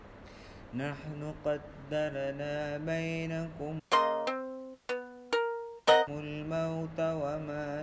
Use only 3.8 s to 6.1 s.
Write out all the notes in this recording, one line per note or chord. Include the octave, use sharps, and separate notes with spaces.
C#3 A#3 D#5 C6
C4
B3
A#4
C4 A#4 D#5 F#5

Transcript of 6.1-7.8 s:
الموت وما